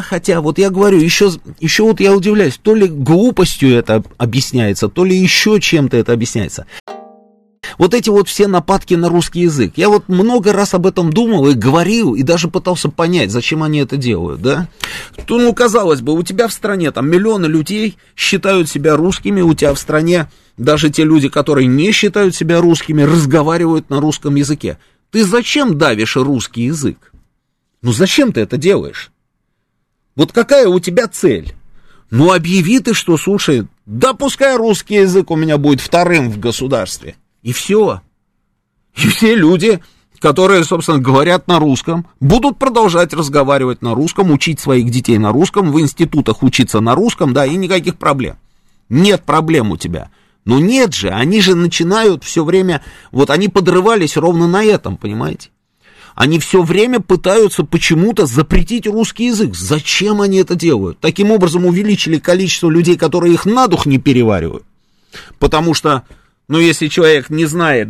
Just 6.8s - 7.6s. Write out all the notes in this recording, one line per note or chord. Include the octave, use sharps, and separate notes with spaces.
G#3 A#3 G4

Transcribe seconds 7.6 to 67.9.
Вот эти вот все нападки на русский язык. Я вот много раз об этом думал и говорил, и даже пытался понять, зачем они это делают, да? То, ну, казалось бы, у тебя в стране там миллионы людей считают себя русскими, у тебя в стране даже те люди, которые не считают себя русскими, разговаривают на русском языке. Ты зачем давишь русский язык? Ну, зачем ты это делаешь? Вот какая у тебя цель? Ну, объяви ты, что, слушай, да пускай русский язык у меня будет вторым в государстве. И все. И все люди, которые, собственно, говорят на русском, будут продолжать разговаривать на русском, учить своих детей на русском, в институтах учиться на русском, да, и никаких проблем. Нет проблем у тебя. Но нет же, они же начинают все время, вот они подрывались ровно на этом, понимаете? Они все время пытаются почему-то запретить русский язык. Зачем они это делают? Таким образом увеличили количество людей, которые их на дух не переваривают. Потому что, ну, если человек не знает,